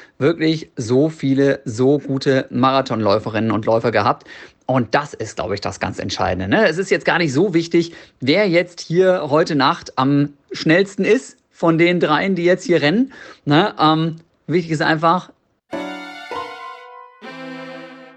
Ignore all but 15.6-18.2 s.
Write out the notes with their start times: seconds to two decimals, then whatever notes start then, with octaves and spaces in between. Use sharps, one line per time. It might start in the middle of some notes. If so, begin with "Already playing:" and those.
15.73 F#3 D4 E4 C#5 F5 F#5
16.31 A#4 B4 A5 A#5 C6
17.23 E3 C4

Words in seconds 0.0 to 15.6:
wirklich so viele, so gute Marathonläuferinnen und Läufer gehabt. Und das ist, glaube ich, das ganz Entscheidende. Ne? Es ist jetzt gar nicht so wichtig, wer jetzt hier heute Nacht am schnellsten ist von den dreien, die jetzt hier rennen. Ne? Ähm, wichtig ist einfach,